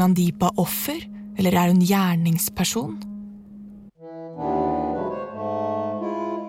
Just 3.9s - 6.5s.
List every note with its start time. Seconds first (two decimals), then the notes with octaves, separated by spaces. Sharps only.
3.98 E3
4.36 D#2 A#2 D#3 E3 B3 D4
4.92 C#3 F#3 G#3 A3 B4
5.09 C5 C#5
5.31 G#2 A3
6.00 G#3 E4 F4